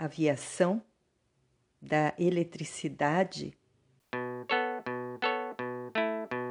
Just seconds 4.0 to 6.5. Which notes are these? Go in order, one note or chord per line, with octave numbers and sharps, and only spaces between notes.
B2
B3 A4 C#5
B2
B3 A4 C#5
B2
A3 E4
B2